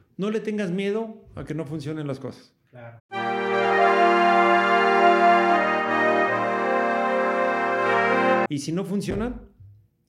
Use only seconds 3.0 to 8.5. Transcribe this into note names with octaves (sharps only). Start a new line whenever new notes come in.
A#2 G3 A#3 G4 G5
G5
F5
D#5
F4 F5
D#4 D#5
D#4 D#5
A#2 G3 A#3 C4 C5
A#3 A#4
C4 C5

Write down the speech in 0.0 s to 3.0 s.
No le tengas miedo a que no funcionen las cosas. Claro.